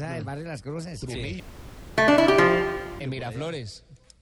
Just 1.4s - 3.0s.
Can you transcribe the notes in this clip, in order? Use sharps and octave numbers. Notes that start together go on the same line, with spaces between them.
A3
D4
E4
G4
F3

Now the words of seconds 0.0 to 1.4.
sabe, el barrio de las Cruces. Sí.